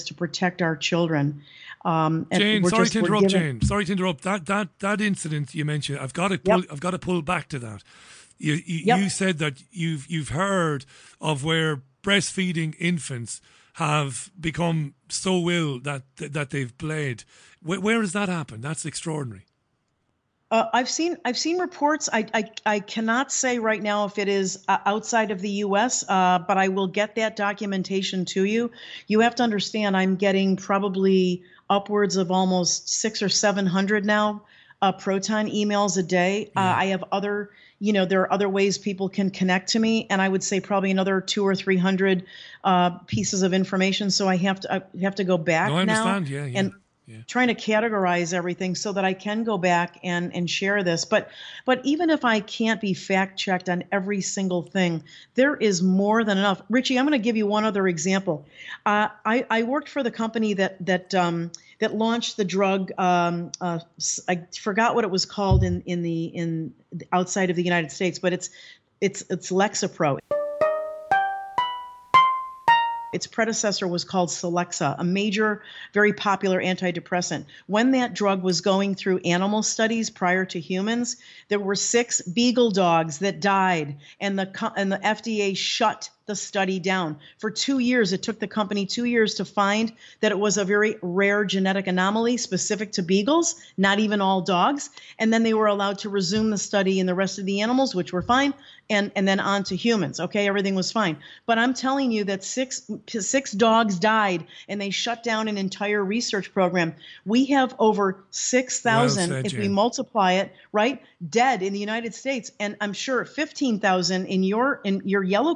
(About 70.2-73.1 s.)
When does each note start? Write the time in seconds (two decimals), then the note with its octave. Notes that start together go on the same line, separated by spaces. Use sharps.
70.31 D5
70.61 D#5
71.11 G5
71.58 B5
72.14 C6
72.68 A#5